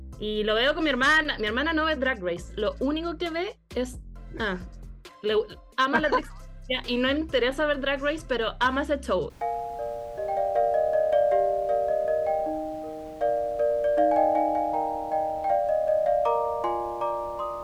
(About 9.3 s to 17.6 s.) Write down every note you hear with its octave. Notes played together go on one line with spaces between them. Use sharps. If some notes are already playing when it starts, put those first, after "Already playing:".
A#4 F5 G#5
A#4 D5
G4 D#5
G5
D5 F5
A#4 D5 F5
D#5
D5 D#5
D5 F5
G4 D5 F5
A#4 D5 F5
D#5
A#4 D#5
D#5 G5
D#4
A#4
A#4 D5 F5
A#4 D5
D5
D#4 D5 F5
G#5
D#5 G5
D#4 F5 G#5
F5 G#5
A#4 G5 A#5
D5 D#5 G5
G5
D5 F5
D#5
D5 D#5
D5 F5
A#4 A#5 D6
F4 G#5 C6
D5 A#5 D6
D5 C6 D#6